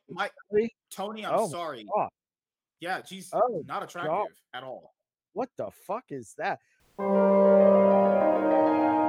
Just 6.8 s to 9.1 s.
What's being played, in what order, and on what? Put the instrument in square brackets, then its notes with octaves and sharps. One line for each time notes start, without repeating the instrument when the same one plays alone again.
[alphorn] G3 [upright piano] C5
[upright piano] A#4
C5
A#4 C#5
C5 D#5
C#5 F5
D#5 G5
C#5 F5
[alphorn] D#4 [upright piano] C5 D#5
[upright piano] A#4 C#5
D#5 G5
F5 G#5
F5 G#5